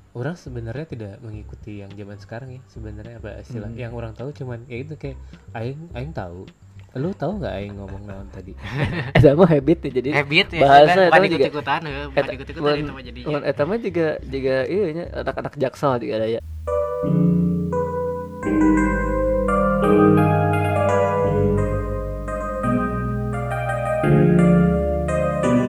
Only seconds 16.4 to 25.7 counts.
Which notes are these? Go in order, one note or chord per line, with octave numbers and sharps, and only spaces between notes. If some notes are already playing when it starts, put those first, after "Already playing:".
Already playing: D#2
B4 D5
F2 D3 G#3
B4
G#1 G#2 D#3 G3 C5
B4
C5
D5 F5
G2 D#3 G#3 D#5 G5
F5 G#5
F5 G#5
F5 G#5
D5 F5
B4 D5
G#1 G2 D3 G#3
C5 D#5
C5 D#5
C5
B1 B2 G#3 D#5 G5
D5 F5
D#5 G5
D#5 G5
D#5 G5
D2 D3 F3 G#3 F5 G#5
D5 F5
C5 D#5
B2 G3 B4 D5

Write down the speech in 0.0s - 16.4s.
orang sebenarnya tidak mengikuti yang zaman sekarang ya sebenarnya apa istilah Hmm. yang orang tahu cuman ya itu kayak aing aing tahu lu tahu nggak aing ngomong naon tadi Eta mah habit ya jadi Habit ya. bahasa kan? eta Bukan juga- eh, Eta- ikut-ikutan mun- itu mah jadinya. eta mah juga juga iya nya anak-anak jaksel juga ada ya.